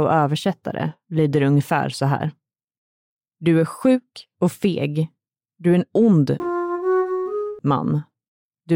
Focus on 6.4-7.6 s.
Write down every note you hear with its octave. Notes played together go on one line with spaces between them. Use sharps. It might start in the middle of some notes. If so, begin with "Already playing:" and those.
Already playing: F4
F#4
F#4
G#4